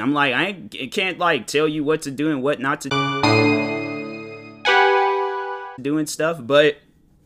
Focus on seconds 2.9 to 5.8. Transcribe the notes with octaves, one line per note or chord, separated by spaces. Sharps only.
C#3 D6 F#6
A2 D3 D#6 C7 D#7
G4 B4 F#5 G#5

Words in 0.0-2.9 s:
I'm like, I, I can't like tell you what to do and what not to